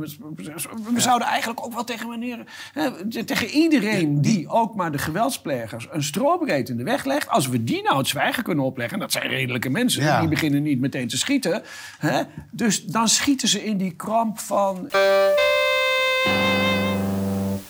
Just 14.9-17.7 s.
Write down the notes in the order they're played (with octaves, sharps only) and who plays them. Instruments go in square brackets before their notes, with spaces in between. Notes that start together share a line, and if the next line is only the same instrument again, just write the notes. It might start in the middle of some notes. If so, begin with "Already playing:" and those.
[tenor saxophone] G3 [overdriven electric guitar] D5
[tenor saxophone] C5
[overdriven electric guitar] G2 F#4